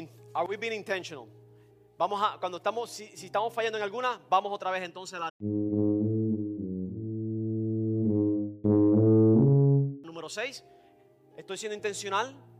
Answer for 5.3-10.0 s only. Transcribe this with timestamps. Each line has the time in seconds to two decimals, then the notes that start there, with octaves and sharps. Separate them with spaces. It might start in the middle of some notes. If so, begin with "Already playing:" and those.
5.42 G#2
5.71 G#2
6.01 A2
6.30 G#2
6.59 F#2
6.89 A2
8.05 G#2
8.64 G#2
8.93 A2
9.38 C#3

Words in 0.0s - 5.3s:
are we being intentional? Vamos a, cuando estamos, si, estamos fallando en alguna, vamos otra vez entonces a la